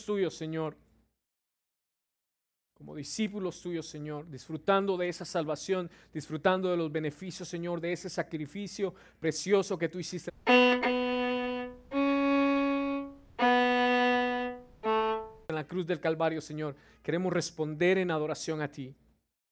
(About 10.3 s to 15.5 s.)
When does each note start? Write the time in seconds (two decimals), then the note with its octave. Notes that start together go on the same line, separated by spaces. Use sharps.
10.47 B3
10.83 B3
11.93 C#4
13.39 B3
14.84 A3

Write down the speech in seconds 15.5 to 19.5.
en la cruz del Calvario, Señor, queremos responder en adoración a ti.